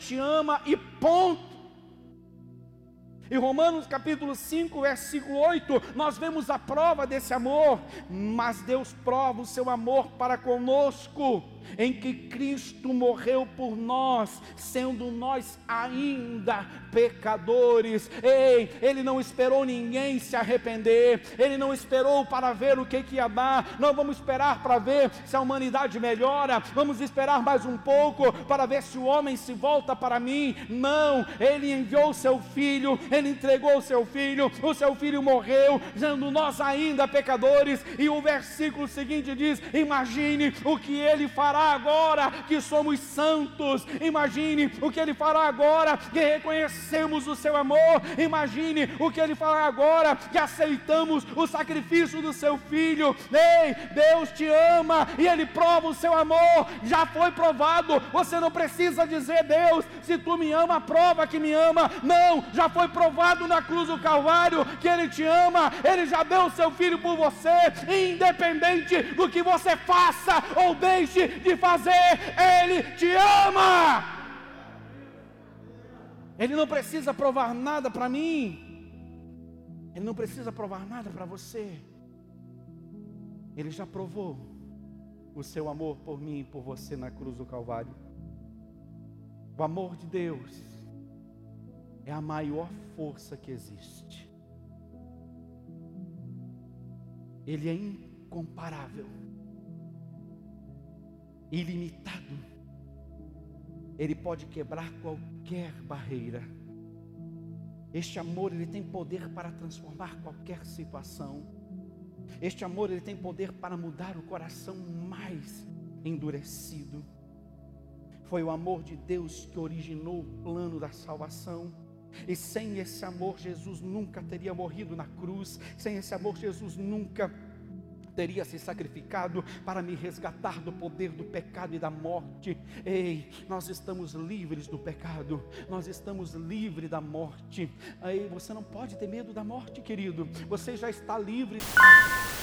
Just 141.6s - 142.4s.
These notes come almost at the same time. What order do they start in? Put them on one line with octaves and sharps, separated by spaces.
F#6 C6 A6